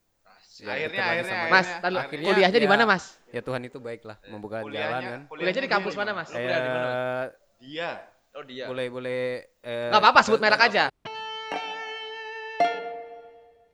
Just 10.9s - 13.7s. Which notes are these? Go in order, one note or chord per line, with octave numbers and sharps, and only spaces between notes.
A4
F#5 G5 A#5
A#4 F5